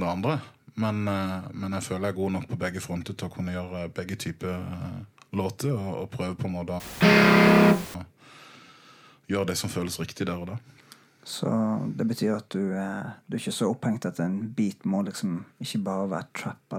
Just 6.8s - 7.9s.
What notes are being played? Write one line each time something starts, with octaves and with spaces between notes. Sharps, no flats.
F3 G#3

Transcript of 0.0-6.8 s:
det andre. Men, eh, men, jeg føler jeg er god nok på begge fronter til å kunne gjøre begge typer eh, låter. Og, og prøve på en måte